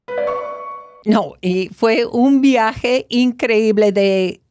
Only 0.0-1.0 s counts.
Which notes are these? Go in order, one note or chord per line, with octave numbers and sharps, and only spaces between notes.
B4
D5
C#6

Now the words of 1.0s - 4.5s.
no, y fue un viaje increíble de,